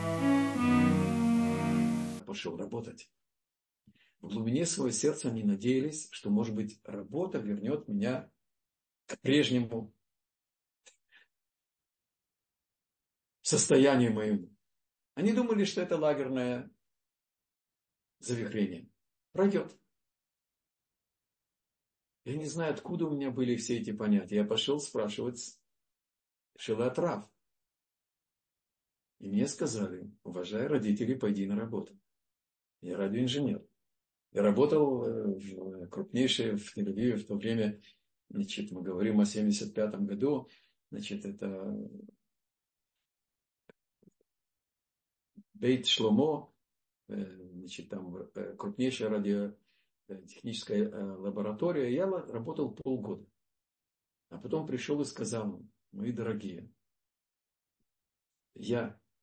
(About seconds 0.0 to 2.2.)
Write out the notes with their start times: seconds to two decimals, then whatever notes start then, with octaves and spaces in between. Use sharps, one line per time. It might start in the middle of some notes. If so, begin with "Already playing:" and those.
Already playing: G#2 E3
0.18 C#4
0.56 F#2 D#3 F#3 B3
0.95 A#3
1.33 F#2 D#3 F#3